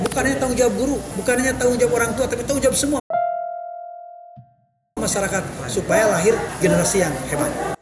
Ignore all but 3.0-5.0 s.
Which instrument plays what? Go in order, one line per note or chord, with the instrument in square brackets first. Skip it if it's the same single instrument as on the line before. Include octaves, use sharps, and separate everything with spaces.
[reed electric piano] E5 F5